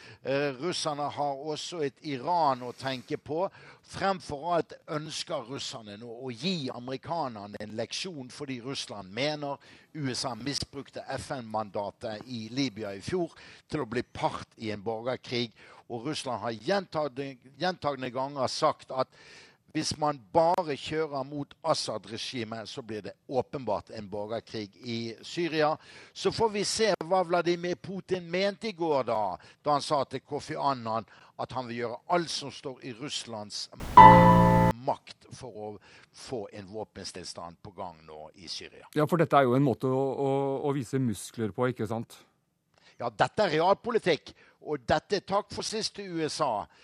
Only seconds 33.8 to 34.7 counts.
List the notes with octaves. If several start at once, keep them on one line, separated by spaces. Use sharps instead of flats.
A#1 A5 B5